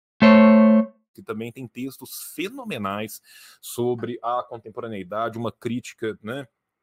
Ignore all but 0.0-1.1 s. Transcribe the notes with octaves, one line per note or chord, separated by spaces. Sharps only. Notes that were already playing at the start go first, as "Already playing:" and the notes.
A3 C5 C#5